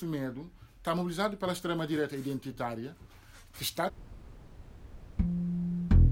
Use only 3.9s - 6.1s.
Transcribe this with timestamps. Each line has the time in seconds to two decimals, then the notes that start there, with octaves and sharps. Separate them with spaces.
5.19 F3
5.91 E1